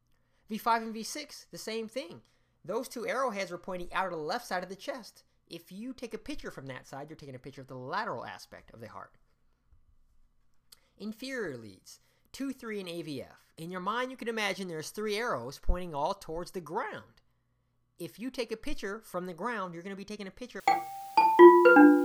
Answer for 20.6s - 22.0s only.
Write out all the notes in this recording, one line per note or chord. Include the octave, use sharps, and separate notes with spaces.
G5
A5
F4
B4
D4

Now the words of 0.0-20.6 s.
V5 and V6, the same thing. Those two arrowheads are pointing out of the left side of the chest. If you take a picture from that side, you're taking a picture of the lateral aspect of the heart. Inferior leads, 2, 3, and AVF. In your mind, you can imagine there's three arrows pointing all towards the ground if you take a picture from the ground, you're going to be taking a picture